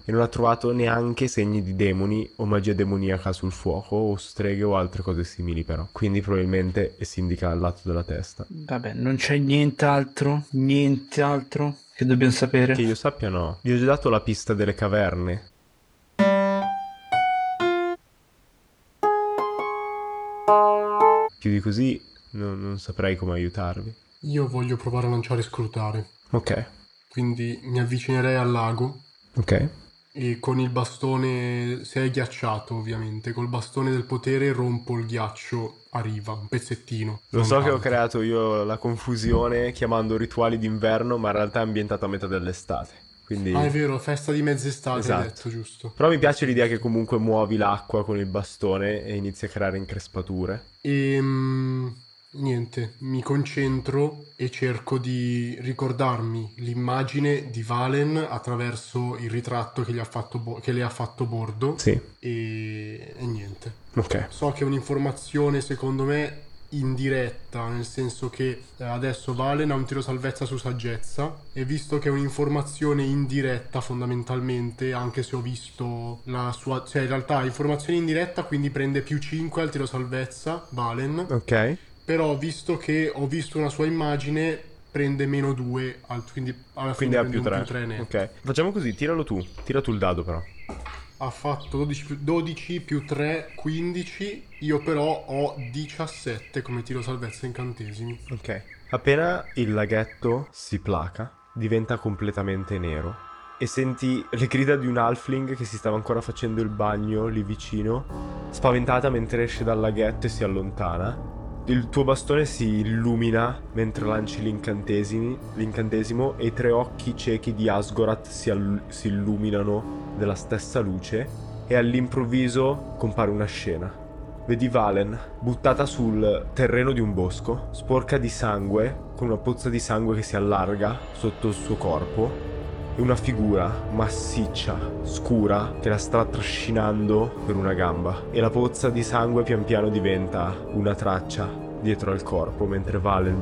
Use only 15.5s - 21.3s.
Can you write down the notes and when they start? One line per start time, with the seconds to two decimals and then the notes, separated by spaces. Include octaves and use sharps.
16.19 G3
16.62 G5
17.12 F#5
17.60 F4
19.03 G#4
19.38 C6
19.59 C#6
20.48 G#3
21.00 A4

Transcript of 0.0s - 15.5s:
E non ha trovato neanche segni di demoni o magia demoniaca sul fuoco, o streghe o altre cose simili, però. Quindi probabilmente si indica al lato della testa. Vabbè, non c'è nient'altro, nient'altro che dobbiamo sapere. Che io sappia no. Vi ho già dato la pista delle caverne.